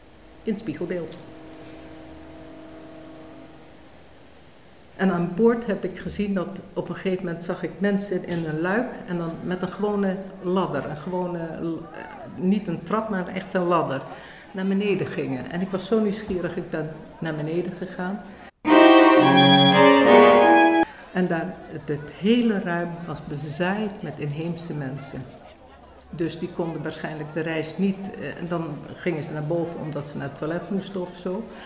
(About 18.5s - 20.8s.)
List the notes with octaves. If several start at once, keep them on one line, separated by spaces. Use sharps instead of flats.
D#4 E4 F#4 G4 C5
C#3 F#3 G5 G#6
C#4 G#4 C5 D5 A#5
A#2 G#3 B3 F#4 G4
E4 G#5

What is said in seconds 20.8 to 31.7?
En daar, het, hele ruim was bezaaid met inheemse mensen. Dus die konden waarschijnlijk de reis niet. Eh, en dan gingen ze naar boven omdat ze naar het toilet moesten of zo.